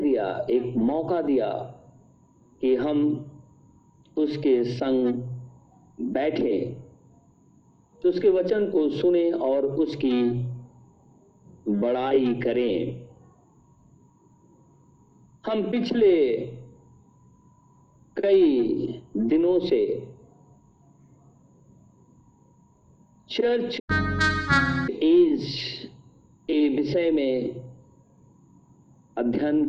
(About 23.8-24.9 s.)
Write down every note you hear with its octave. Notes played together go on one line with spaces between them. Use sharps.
F#1 F#2 C#3 G#3 D#4
D#4
D#2 C#3 F3 C4 C#4